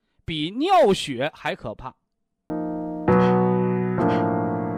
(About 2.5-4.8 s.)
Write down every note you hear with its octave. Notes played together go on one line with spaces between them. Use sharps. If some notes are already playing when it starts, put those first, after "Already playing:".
Already playing: F3 A#3 D#4
B2 F#3 B3
A2 F3 A#3 D4